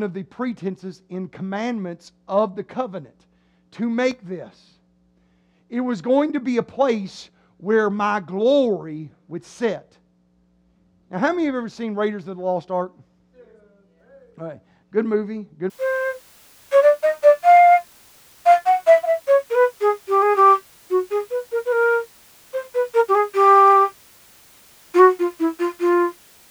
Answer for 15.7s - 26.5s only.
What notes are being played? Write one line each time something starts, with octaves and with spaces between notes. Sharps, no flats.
C5
C#5
D5
D#5
D5
F5
F5
F#5
E5
F5
E5
C#5
A#4
B4
G#4
G4
G#4
G4
F#4
G#4
B4
A#4
B4
A#4
C5
B4
A#4
G4
G#4
G4
F4
F#4
F4
E4
F4
F4